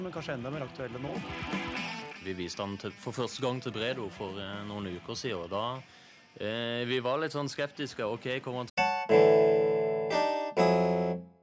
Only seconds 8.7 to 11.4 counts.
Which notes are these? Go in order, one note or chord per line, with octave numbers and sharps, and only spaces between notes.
C#5 F#5 A5
A2 D3 E3
D4 D#4 G4
F2 F#3 E4 G#5 D#6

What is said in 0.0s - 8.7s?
men kanskje enda mer aktuelle nå. Vi viste han til, for første gang til Bredo for eh, noen uker siden. og da Eh, vi var litt sånn skeptiske. ok, Kommer han